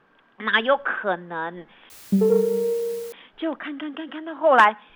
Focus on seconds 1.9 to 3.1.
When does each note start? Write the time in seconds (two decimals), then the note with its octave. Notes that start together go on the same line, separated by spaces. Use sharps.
2.12 G3
2.21 A4
2.29 A#4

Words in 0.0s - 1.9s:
哪有可能？